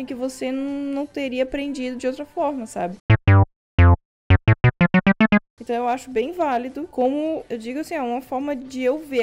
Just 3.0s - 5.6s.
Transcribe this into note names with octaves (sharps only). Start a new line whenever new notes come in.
A2
G2
F2
F#2
A2
B2
F3
F#3
G3
A3
G#3